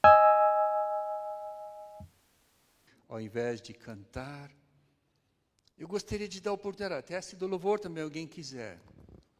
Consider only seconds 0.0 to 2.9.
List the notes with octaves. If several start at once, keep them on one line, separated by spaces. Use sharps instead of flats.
D#5 G#5 E6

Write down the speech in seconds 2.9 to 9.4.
ao invés de cantar. Eu gostaria de dar oportunidade, até se do louvor também alguém quiser,